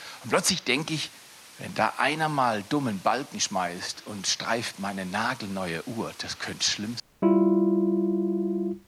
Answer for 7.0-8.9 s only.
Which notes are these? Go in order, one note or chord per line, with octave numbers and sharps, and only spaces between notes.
G3 E4 F4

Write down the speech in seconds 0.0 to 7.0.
Und plötzlich denke ich, wenn da einer mal dummen Balken schmeißt und streift meine nagelneue Uhr, das könnte schlimm